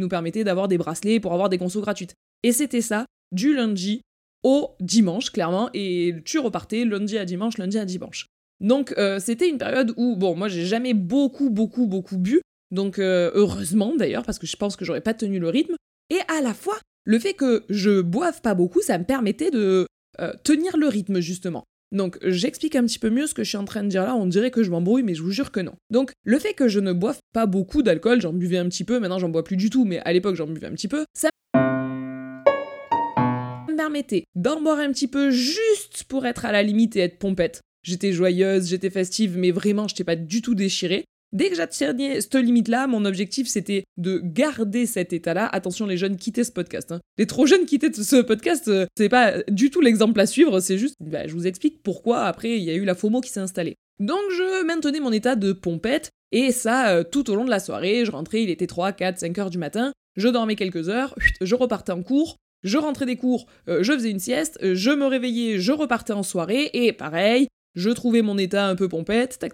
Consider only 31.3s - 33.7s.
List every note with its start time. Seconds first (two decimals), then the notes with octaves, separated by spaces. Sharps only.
31.54 C3
32.46 C#5
32.92 A#5
33.17 B2